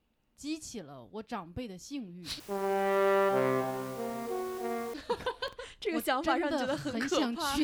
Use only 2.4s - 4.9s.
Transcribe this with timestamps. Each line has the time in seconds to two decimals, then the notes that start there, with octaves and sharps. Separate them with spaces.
2.50 G3
3.32 C3
3.64 C3
3.97 A#3
4.29 F#4
4.61 A#3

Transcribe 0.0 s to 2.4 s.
激起了我长辈的性欲，